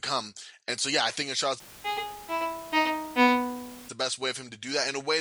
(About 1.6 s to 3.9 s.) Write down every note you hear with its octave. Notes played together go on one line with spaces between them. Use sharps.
G#4
E4
D#4
B3